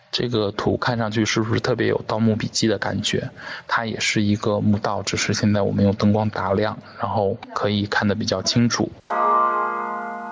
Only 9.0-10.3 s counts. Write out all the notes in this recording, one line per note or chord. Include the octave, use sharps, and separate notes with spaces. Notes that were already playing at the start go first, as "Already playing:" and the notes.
F3 G#3 A#3